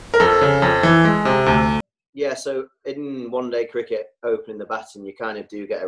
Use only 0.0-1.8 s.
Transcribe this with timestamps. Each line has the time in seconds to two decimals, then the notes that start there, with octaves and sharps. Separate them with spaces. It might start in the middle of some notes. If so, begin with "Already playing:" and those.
0.14 A#4
0.20 F2 A4
0.41 C#3
0.62 F2
0.83 E3
1.04 G#3
1.25 C3
1.46 D2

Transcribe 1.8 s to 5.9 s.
Yeah, so in one day cricket, opening the batting, you kind of do get a